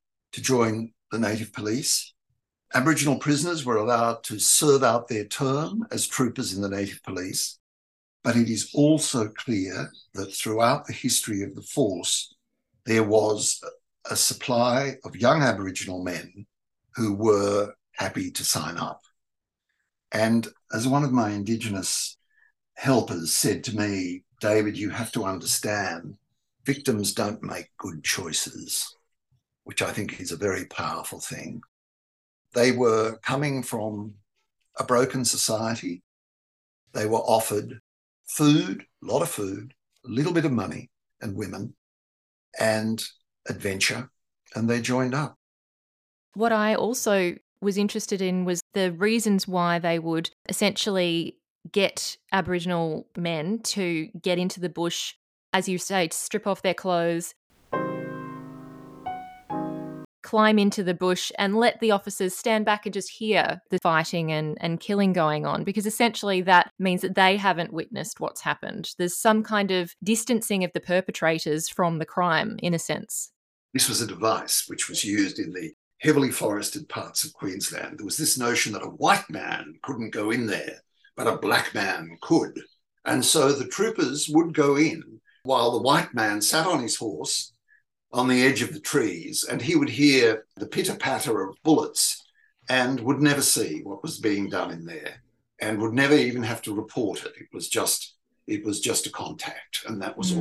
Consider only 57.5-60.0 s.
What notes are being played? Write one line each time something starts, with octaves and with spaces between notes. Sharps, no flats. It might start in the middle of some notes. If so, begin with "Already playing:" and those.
C3 D#3 F#3 C4 C5
F#5
D#3 F#3 C4 D#4 G#5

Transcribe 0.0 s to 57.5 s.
to join the native police. Aboriginal prisoners were allowed to serve out their term as troopers in the native police. But it is also clear that throughout the history of the force, there was a supply of young Aboriginal men who were happy to sign up. And as one of my Indigenous helpers said to me, David, you have to understand victims don't make good choices, which I think is a very powerful thing. They were coming from a broken society. They were offered food, a lot of food, a little bit of money and women, and adventure, and they joined up. What I also was interested in was the reasons why they would essentially get Aboriginal men to get into the bush, as you say, to strip off their clothes,